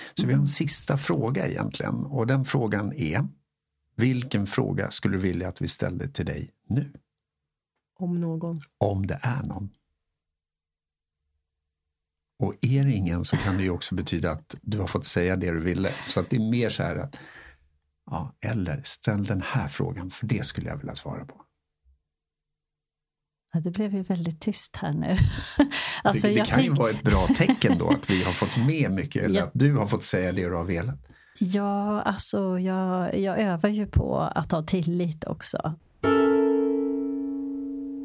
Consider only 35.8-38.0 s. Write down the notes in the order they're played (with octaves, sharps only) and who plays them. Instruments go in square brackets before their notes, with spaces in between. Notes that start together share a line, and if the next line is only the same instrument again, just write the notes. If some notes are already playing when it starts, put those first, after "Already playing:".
[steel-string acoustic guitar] C#4 A4 A#4 E5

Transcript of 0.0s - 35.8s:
Så vi har en sista fråga egentligen och den frågan är Vilken fråga skulle du vilja att vi ställde till dig nu? Om någon. Om det är någon. Och är det ingen så kan det ju också betyda att du har fått säga det du ville. Så att det är mer så här att Ja, eller ställ den här frågan, för det skulle jag vilja svara på. Ja, det blev ju väldigt tyst här nu. alltså, det det jag kan ju tänk- vara ett bra tecken då att vi har fått med mycket, eller Ja. att du har fått säga det du har velat. Ja, alltså jag, jag övar ju på att ha tillit också.